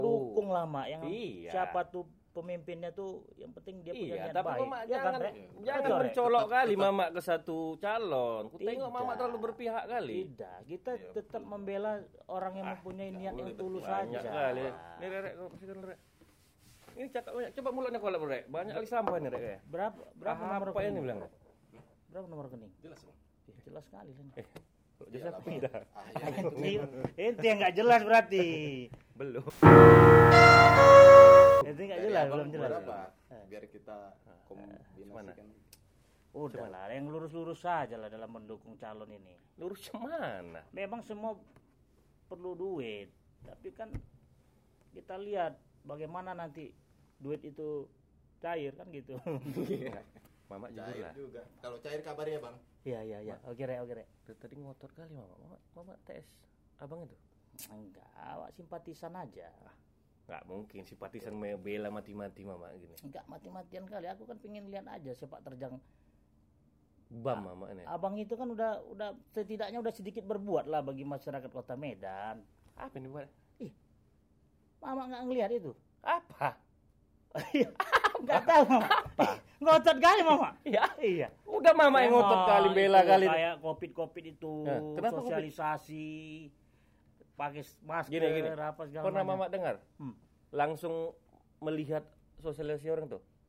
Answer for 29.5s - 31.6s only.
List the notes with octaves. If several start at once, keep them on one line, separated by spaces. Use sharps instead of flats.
A#1 F#2 D#3
F5
C#5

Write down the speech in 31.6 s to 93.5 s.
Itu nggak Dari jelas, abang belum jelas. berapa? Biar kita kombinasikan. Udah lah, yang lurus-lurus saja lah dalam mendukung calon ini. Lurus mana? Memang semua perlu duit, tapi kan kita lihat bagaimana nanti duit itu cair kan gitu. Mama jujur Cair lah. juga. Kalau cair kabarnya bang. Iya iya iya. Oke rek oke rek. Dari tadi ngotot kali mama. Mama, mama tes abang itu. Enggak, simpatisan aja. Nggak mungkin simpatisan bela mati-mati mama gini. Enggak mati-matian kali. Aku kan pengen lihat aja sepak terjang. Bam mama ini. Abang itu kan udah udah setidaknya udah sedikit berbuat lah bagi masyarakat Kota Medan. Apa ini buat? Ih, Mama nggak ngelihat itu. Apa? Nggak tahu Mama. Ih, Ngotot kali Mama. Iya. Iya. Udah mama yang ngotot kali bela kali. Kayak covid-covid itu Nah, kenapa Covid? Pakai masker Gini gini. apa segala Pernah macam. mama dengar? Hmm. Langsung melihat sosialisasi orang tuh.